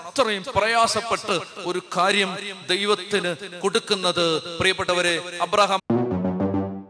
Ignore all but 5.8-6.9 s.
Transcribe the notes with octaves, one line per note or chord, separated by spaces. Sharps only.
A#2
B2
F#2
F#2
G2
G2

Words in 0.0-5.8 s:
അത്രയും പ്രയാസപ്പെട്ട് ഒരു കാര്യം ദൈവത്തിന് കൊടുക്കുന്നത്. പ്രിയപ്പെട്ടവരെ അബ്രഹാം